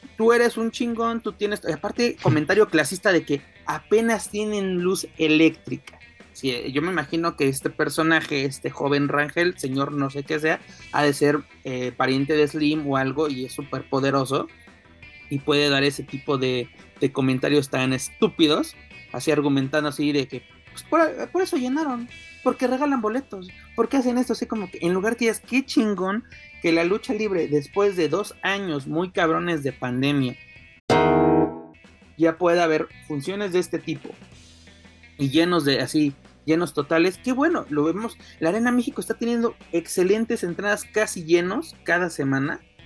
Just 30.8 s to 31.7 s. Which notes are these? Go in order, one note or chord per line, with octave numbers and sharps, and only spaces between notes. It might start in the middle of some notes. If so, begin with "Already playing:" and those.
E2 D#3